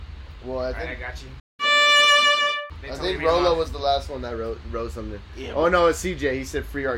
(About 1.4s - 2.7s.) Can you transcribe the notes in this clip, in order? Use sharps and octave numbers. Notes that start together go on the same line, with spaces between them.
D5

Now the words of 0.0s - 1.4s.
Well, I Alright, I got you.